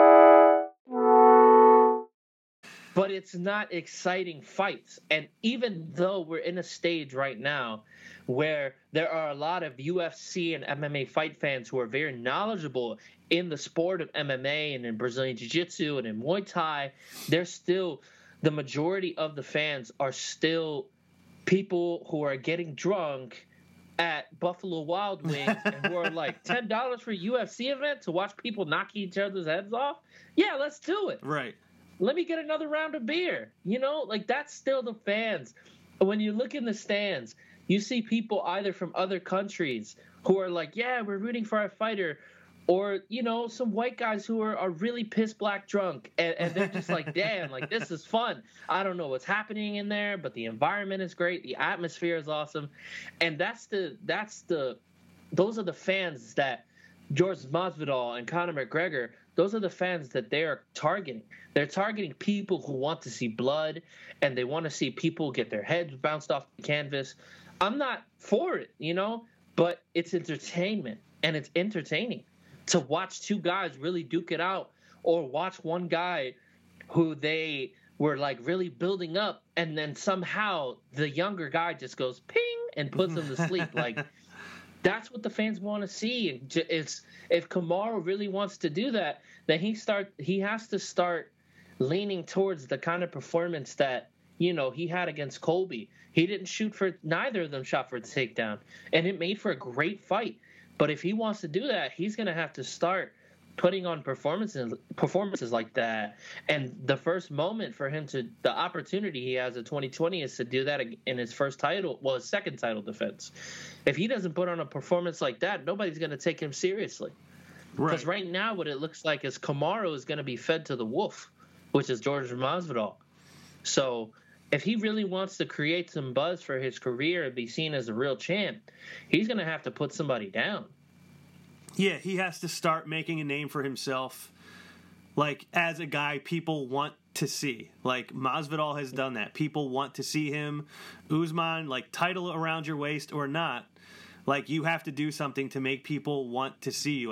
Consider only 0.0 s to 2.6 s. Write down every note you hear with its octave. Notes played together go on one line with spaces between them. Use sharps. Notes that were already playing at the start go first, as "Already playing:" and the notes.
Already playing: E4 G#4 D5 F#5
B3 F#4 A4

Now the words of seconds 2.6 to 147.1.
but it's not exciting fights. And even though we're in a stage right now where there are a lot of UFC and MMA fight fans who are very knowledgeable in the sport of MMA and in Brazilian Jiu Jitsu and in Muay Thai, there's still the majority of the fans are still people who are getting drunk at Buffalo Wild Wings and who are like ten dollars for a UFC event to watch people knock each other's heads off. Yeah, let's do it. Right. Let me get another round of beer. You know, like that's still the fans. When you look in the stands, you see people either from other countries who are like, "Yeah, we're rooting for our fighter," or you know some white guys who are, are really piss black drunk and, and they're just like damn like this is fun i don't know what's happening in there but the environment is great the atmosphere is awesome and that's the that's the those are the fans that George Masvidal and Conor McGregor, those are the fans that they are targeting. They're targeting people who want to see blood and they want to see people get their heads bounced off the canvas. I'm not for it, you know, but it's entertainment and it's entertaining to watch two guys really duke it out or watch one guy who they were like really building up and then somehow the younger guy just goes ping and puts him to sleep. Like that's what the fans want to see it's if Kamaru really wants to do that then he start he has to start leaning towards the kind of performance that you know he had against Colby. He didn't shoot for neither of them shot for the takedown and it made for a great fight but if he wants to do that, he's going to have to start putting on performances performances like that. And the first moment for him to the opportunity he has at 2020 is to do that in his first title, well, his second title defense. If he doesn't put on a performance like that, nobody's going to take him seriously. Because right. right now, what it looks like is Kamaru is going to be fed to the wolf, which is George Masvidal. So if he really wants to create some buzz for his career and be seen as a real champ, he's going to have to put somebody down. Yeah, he has to start making a name for himself, like as a guy people want to see. Like Masvidal has done that. People want to see him. Usman, like title around your waist or not, like you have to do something to make people want to see you.